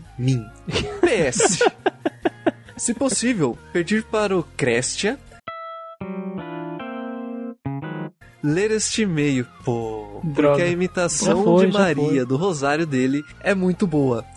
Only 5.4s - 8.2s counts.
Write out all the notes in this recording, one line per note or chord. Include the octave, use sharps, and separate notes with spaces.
E5
F#3 G3
E3 D4 F4 B4
A#3 C4 C5 E5 G5
C#3
D#3 F3 F#3 G#3 B4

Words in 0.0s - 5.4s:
Min. PS. Se possível, pedir para o Crestia